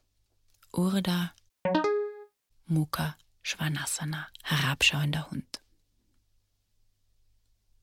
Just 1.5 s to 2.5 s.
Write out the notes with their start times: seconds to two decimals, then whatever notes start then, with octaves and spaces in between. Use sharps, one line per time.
1.65 F#3
1.75 D#4
1.84 G#4